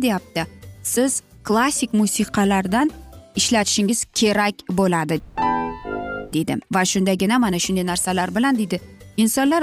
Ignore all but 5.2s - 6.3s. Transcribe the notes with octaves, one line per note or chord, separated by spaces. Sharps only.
E2 G5 A5 B5
G#1 F5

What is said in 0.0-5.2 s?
deyapti. Siz klassik musiqalardan ishlatishingiz kerak bo'ladi